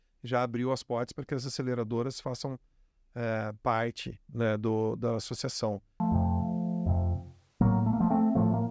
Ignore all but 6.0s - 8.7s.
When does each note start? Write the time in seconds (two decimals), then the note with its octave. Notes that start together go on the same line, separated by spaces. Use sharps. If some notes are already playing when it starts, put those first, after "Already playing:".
Already playing: F3 A3
6.12 F2 C3
6.86 F2 C3
7.61 A2 F#3 A#3
7.86 A3
7.93 A#3
8.00 F3 A3
8.10 A3 C4
8.35 A2 F3 A3
8.54 A#3